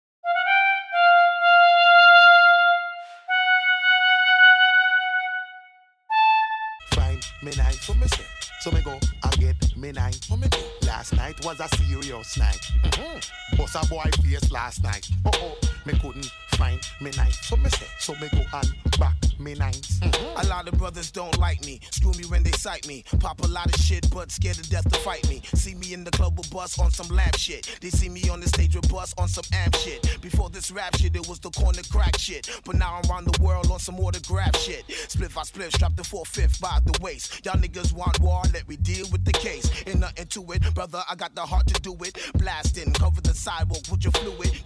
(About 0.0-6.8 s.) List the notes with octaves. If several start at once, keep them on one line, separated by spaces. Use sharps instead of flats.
F5
F#5
G5
F5
F5
F#5
A5